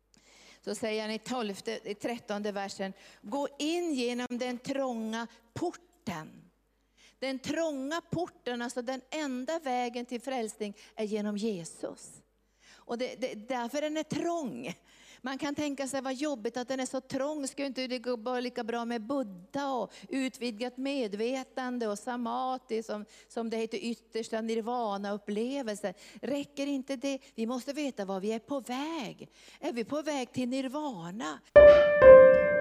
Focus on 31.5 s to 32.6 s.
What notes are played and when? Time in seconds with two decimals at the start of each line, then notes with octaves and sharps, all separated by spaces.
31.56 D5
32.02 C5